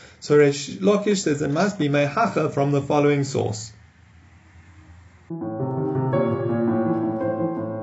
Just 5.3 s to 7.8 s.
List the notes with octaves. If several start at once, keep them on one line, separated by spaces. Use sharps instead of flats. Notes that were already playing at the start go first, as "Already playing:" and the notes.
Already playing: E3
A2
C3
D#3
C3
A#2 C#5
A#2
A#2
A2
E3
A2
A2 C5
E3
A2